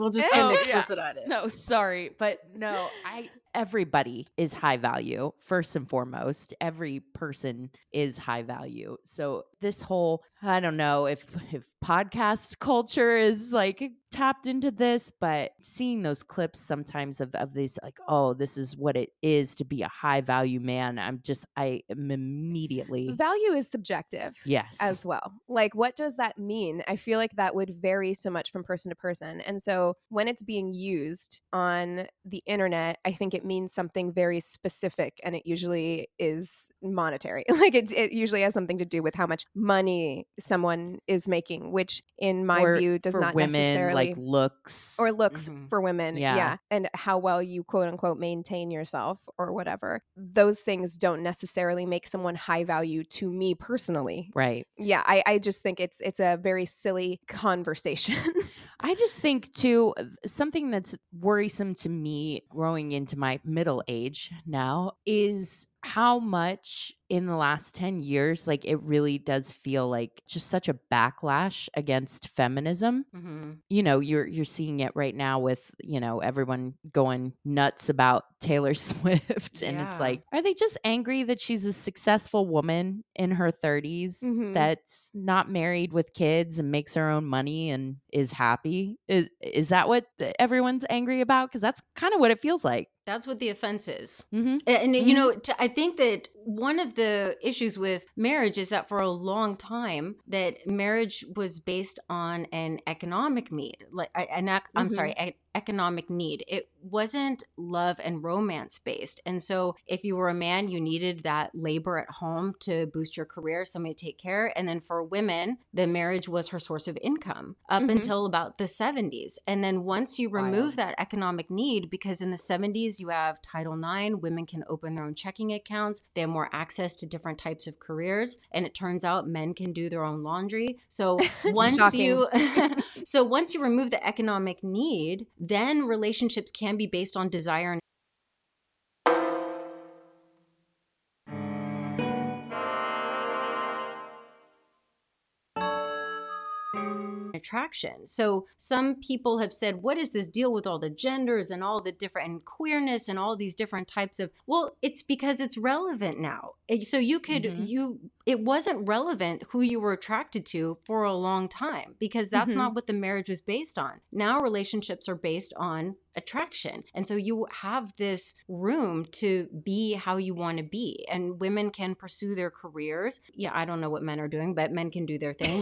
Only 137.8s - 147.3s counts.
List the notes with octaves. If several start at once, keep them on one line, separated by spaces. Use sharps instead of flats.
E3 F3
G#2 D3
A#3 F#4 B4
C3 D#3 A3 A#3 C4 D4
F#3 D4 A4 D5 A5 C#6 E6 G#6
D#6
G#3 G4 C#5